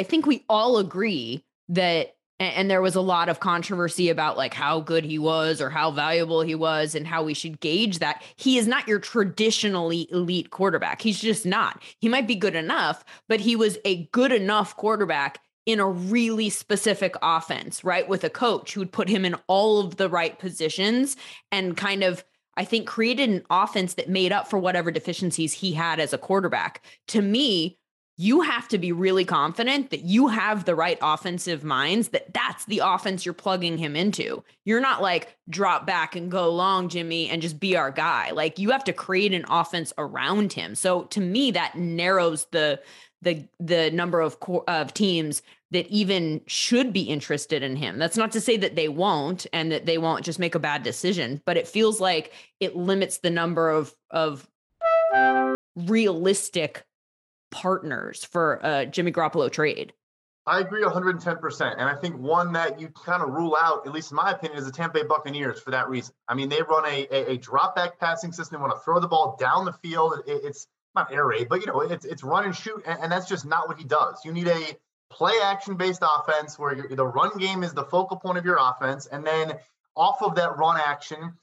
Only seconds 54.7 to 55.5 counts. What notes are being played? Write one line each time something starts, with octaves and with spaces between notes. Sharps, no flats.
E5
C4 G4 G5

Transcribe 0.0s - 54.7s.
I think we all agree that and, and there was a lot of controversy about like how good he was or how valuable he was and how we should gauge that. He is not your traditionally elite quarterback. He's just not. He might be good enough, but he was a good enough quarterback in a really specific offense, right? With a coach who would put him in all of the right positions and kind of, I think, created an offense that made up for whatever deficiencies he had as a quarterback. To me, you have to be really confident that you have the right offensive minds that that's the offense you're plugging him into. You're not like drop back and go long jimmy and just be our guy. Like you have to create an offense around him. So to me that narrows the the the number of of teams that even should be interested in him. That's not to say that they won't and that they won't just make a bad decision but it feels like it limits the number of of